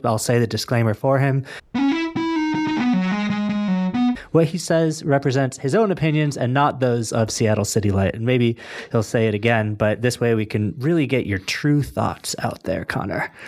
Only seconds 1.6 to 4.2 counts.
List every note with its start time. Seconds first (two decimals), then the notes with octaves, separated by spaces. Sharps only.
1.75 B3
1.79 C#4
1.92 E4
2.17 E4
2.36 D#4
2.55 D#4
2.67 D#4
2.77 A3
2.80 B3
2.93 F#3
3.12 G#3
3.30 G#3
3.49 G#3
3.68 F#3
3.94 B3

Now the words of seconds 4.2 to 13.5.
What he says represents his own opinions and not those of Seattle City Light. And maybe he'll say it again, but this way we can really get your true thoughts out there, Connor.